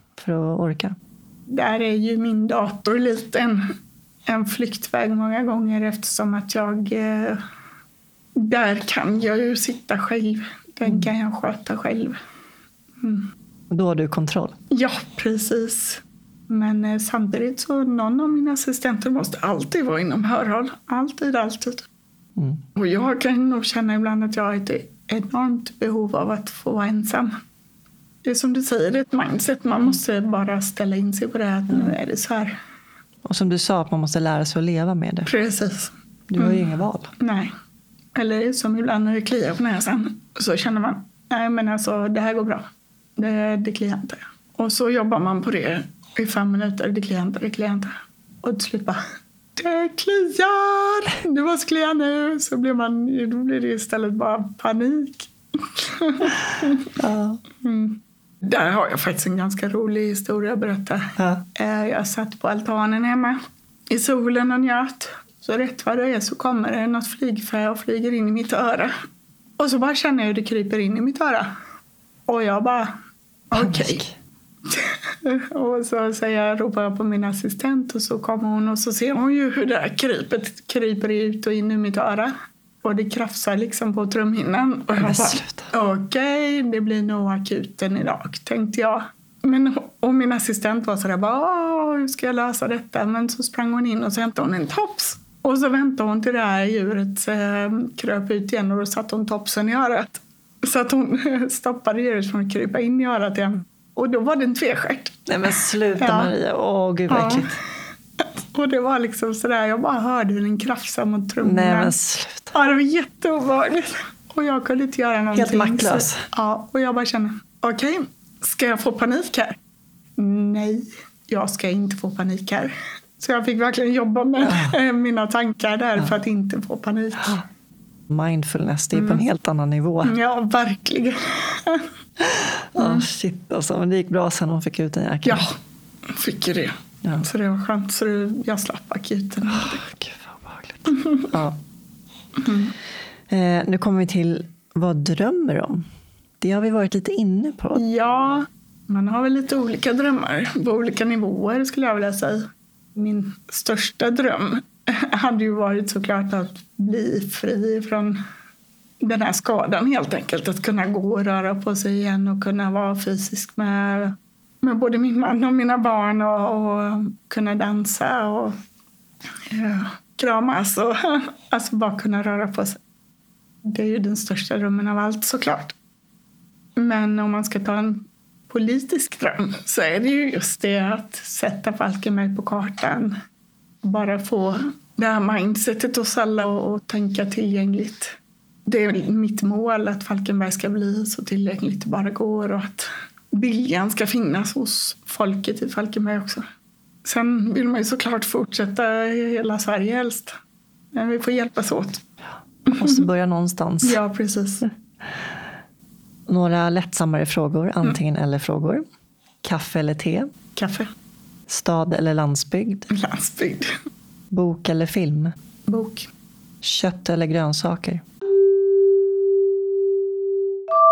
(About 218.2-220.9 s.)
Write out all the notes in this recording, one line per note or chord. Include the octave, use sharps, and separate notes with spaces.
G4
E5 D6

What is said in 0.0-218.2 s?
för att orka. Där är ju min dator lite en, en flyktväg många gånger eftersom att jag... Eh, där kan jag ju sitta själv. Den mm. kan jag sköta själv. Mm. Då har du kontroll? Ja, precis. Men eh, samtidigt så någon av mina assistenter måste alltid vara inom hörhåll. Alltid, alltid. Mm. Och jag kan nog känna ibland att jag har ett enormt behov av att få vara ensam. Det är som du säger, det är ett mindset. Man måste bara ställa in sig på det att nu är det så här. Och som du sa, att man måste lära sig att leva med det. Precis. Du har ju mm. inga val. Nej. Eller som ibland när det kliar på näsan så känner man, nej men alltså det här går bra. Det, det kliar inte. Och så jobbar man på det i fem minuter. Det kliar inte, det kliar inte. Och till slut bara, det kliar! Du måste klia nu. Så blir, man, då blir det istället bara panik. ja. Mm. Där har jag faktiskt en ganska rolig historia att berätta. Ja. Eh, jag satt på altanen hemma i solen och njöt. Så rätt vad det är så kommer det något flygfä och flyger in i mitt öra. Och så bara känner jag hur det kryper in i mitt öra. Och jag bara, okej. Okay. och så säger jag, ropar jag på min assistent och så kommer hon och så ser hon ju hur det där krypet kryper ut och in i mitt öra. Och det krafsar liksom på trumhinnan. Och jag bara, okej, okay, det blir nog akuten idag, tänkte jag. Men, och min assistent var sådär, bara, hur ska jag lösa detta? Men så sprang hon in och så hämtade hon en tops. Och så väntade hon till det här djuret eh, kröp ut igen och då satte hon topsen i örat. Så att hon stoppade djuret från att krypa in i örat igen. Och då var det en tvestjärt. Nej men sluta ja. Maria, åh gud vad äckligt. Och det var liksom sådär, jag bara hörde hur den krafsade mot trummorna. Nej men sluta. Ja, det var jätteobehagligt. Och jag kunde inte göra någonting. Helt maktlös. Så, ja, och jag bara kände, okej, okay, ska jag få panik här? Nej, jag ska inte få panik här. Så jag fick verkligen jobba med ja. mina tankar där ja. för att inte få panik. Mindfulness, det är på en mm. helt annan nivå. Ja, verkligen. Mm. Oh, shit alltså, men det gick bra sen hon fick ut den jäkeln. Ja, hon fick ju det. Ja. Så det var skönt. Så det, jag slapp akuten. Oh, gud vad obehagligt. ja. Mm. Eh, nu kommer vi till vad drömmer om? Det har vi varit lite inne på. Ja, man har väl lite olika drömmar på olika nivåer skulle jag vilja säga. Min största dröm hade ju varit såklart att bli fri från den här skadan helt enkelt. Att kunna gå och röra på sig igen och kunna vara fysisk med, med både min man och mina barn och, och kunna dansa och ja, kramas och alltså bara kunna röra på sig. Det är ju den största drömmen av allt såklart. Men om man ska ta en politisk dröm så är det ju just det att sätta Falkenberg på kartan. Bara få det här mindsetet hos alla och, och tänka tillgängligt det är mitt mål att Falkenberg ska bli så tillgängligt det bara går och att viljan ska finnas hos folket i Falkenberg också. Sen vill man ju såklart fortsätta i hela Sverige helst. Men vi får hjälpas åt. Man måste börja någonstans. ja, precis. Några lättsammare frågor, antingen mm. eller frågor. Kaffe eller te? Kaffe. Stad eller landsbygd? Landsbygd. Bok eller film? Bok. Kött eller grönsaker?